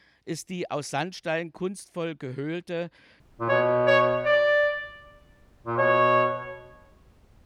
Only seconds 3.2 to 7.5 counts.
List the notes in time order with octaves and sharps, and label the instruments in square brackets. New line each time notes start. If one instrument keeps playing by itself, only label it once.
[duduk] A#2
[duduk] B2 [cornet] C#5
[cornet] C#5
D5
[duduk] A#2
[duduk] B2 [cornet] C#5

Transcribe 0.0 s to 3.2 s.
ist die aus Sandstein kunstvoll gehöhlte